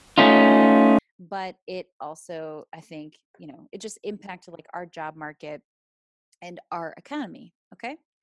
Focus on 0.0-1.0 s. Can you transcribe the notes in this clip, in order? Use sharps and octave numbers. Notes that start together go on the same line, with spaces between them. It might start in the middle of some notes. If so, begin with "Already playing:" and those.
A3 C#4 D#4 F4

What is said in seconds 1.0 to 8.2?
but it also i think you know it just impacted like our job market and our economy okay